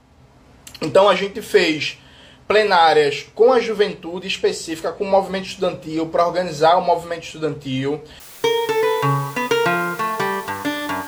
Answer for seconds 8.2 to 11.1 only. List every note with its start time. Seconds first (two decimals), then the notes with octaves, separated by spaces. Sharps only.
8.44 A#4
8.69 A4
8.83 B4
9.02 C#3
9.36 B3
9.51 A#4
9.66 F3
9.99 A3
10.20 G3
10.48 G2
10.65 D4
10.89 F#2